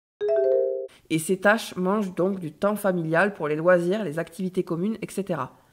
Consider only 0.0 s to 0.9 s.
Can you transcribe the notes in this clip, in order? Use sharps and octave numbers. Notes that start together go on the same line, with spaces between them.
G#4
E5
G4
C5
A#4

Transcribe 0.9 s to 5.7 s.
et ces tâches mangent donc du temps familial pour les loisirs, les activités communes, etc.